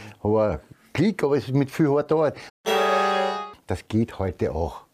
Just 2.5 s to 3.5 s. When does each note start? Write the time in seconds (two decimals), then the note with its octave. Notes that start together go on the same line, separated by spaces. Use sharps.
2.66 G3 A3 F#4 G#4 A#4 C#5 E5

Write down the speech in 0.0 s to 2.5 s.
Aber Klick, aber es ist mit viel harter Arbeit.